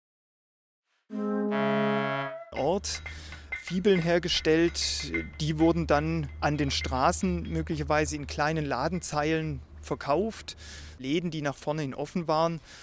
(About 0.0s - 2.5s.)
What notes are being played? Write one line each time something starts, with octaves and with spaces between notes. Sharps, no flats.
G#3 C4
C#3 E5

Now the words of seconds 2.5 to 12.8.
Ort. Fibeln hergestellt. Die wurden dann an den Straßen möglicherweise in kleinen Ladenzeilen verkauft. Läden, die nach vorne hin offen waren.